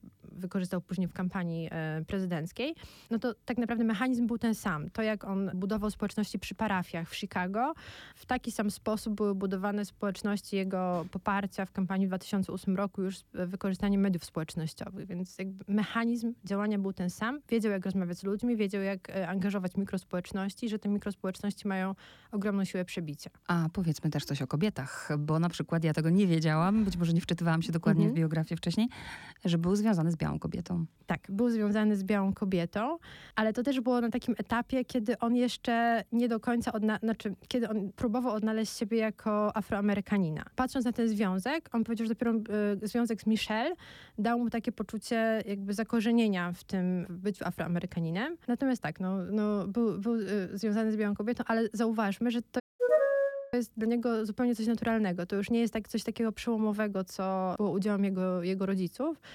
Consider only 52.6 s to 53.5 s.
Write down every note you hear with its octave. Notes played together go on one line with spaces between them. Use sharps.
B4
D#5
C#5